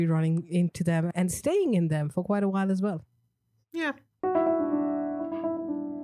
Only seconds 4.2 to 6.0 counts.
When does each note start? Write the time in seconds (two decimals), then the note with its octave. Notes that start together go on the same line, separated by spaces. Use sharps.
4.23 F#4
4.35 E4
4.46 E4
4.59 D4
4.72 D4
5.19 E4
5.31 E4
5.44 E4
5.57 E4
5.68 D4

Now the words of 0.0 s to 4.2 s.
be running into them and staying in them for quite a while as well. Yeah.